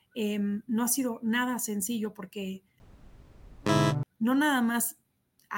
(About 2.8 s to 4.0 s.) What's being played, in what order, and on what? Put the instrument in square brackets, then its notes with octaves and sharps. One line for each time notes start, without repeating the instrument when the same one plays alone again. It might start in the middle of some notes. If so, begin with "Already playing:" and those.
[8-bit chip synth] G#2 E4 [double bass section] B2 D3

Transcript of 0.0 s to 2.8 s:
Em, no ha sido nada sencillo porque